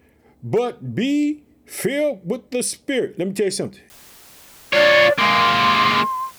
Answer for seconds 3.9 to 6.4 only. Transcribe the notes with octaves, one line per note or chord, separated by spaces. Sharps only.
F4 C#5 D5
G#3 A#3 C6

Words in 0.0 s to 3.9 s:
but be filled with the Spirit. Let me tell you something.